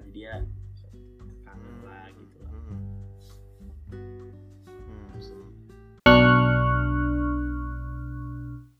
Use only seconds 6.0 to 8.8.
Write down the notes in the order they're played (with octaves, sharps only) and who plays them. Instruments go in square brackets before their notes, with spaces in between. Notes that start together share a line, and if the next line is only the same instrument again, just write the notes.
[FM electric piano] B1 B2 D4 C#6 F6 F#6